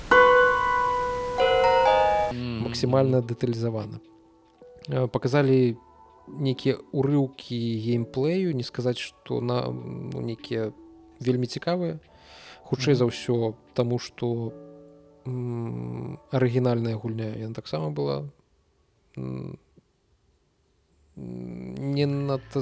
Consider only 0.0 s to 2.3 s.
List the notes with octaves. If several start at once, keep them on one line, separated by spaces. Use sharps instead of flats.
B4 C6 C#6
A#4 C5 F#5
C5 A#5
D#5 G#5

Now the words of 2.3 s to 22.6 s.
максімальна дэталізавана. Показалі нейкія урыўкі геймплею не сказаць што на ну, нейкія вельмі цікавыя. Хутчэй за ўсё таму што арыгінальная гульня яна таксама была не надта